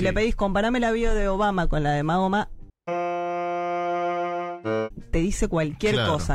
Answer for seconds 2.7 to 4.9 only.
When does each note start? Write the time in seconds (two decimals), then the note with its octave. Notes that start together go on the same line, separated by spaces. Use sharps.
2.88 F3
4.65 A2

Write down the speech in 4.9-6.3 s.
te dice cualquier Claro. cosa.